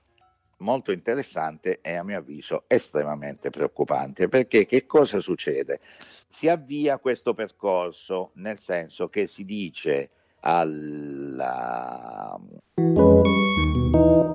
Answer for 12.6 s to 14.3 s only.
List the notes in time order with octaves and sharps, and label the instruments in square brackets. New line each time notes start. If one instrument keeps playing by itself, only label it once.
[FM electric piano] E3 F#4
[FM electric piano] F2 C#4 B4 [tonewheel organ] G#3
[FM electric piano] G3 [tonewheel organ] C#6
[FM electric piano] D#2 D#3
[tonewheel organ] B2
E3 D#4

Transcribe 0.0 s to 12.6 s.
molto interessante e a mio avviso estremamente preoccupante. Perché che cosa succede? Si avvia questo percorso nel senso che si dice al